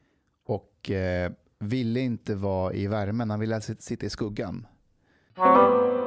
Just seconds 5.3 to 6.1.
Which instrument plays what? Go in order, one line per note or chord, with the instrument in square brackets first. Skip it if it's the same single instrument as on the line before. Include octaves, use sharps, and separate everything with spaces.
[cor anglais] F#3
[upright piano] C4
[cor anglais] G3 [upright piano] B3